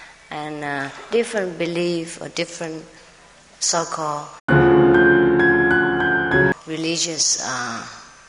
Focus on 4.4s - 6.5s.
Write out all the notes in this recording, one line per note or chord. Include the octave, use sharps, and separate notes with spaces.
D2 C#3 F3 F#6
G6
G#6
F#6
G6
C#3 F#3 G#6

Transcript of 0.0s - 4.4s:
and uh, different belief or different so-called